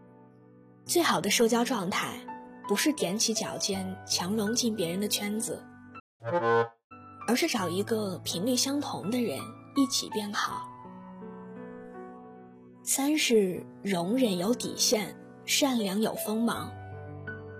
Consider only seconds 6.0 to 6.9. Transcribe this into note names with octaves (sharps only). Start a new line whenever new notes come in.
A#2
F3
A#2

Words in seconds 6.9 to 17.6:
而是找一个频率相同的人。一起变好。三是容忍有底线，善良有锋芒。